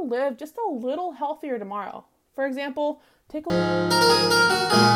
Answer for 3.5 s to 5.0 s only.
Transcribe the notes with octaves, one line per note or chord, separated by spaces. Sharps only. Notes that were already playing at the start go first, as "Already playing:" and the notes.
Already playing: G#2 F3 G#3
A#4
A#4
G#4
A#4
F#4
A#2 G#3 G#4